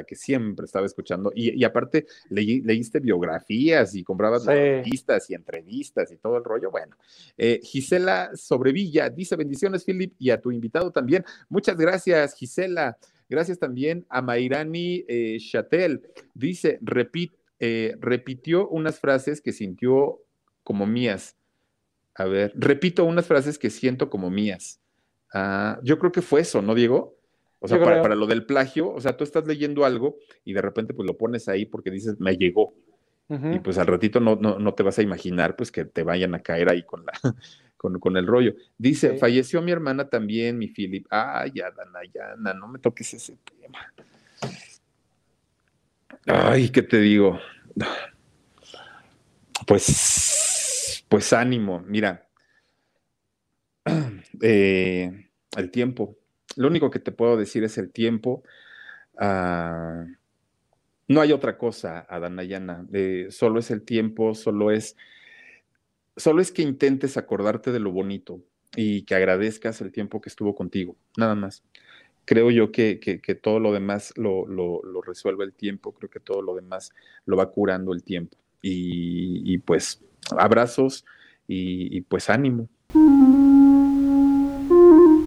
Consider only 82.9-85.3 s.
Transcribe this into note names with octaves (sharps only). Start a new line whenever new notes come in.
D#4
C#4
C4
C#4
F4
D#4
F4
D#4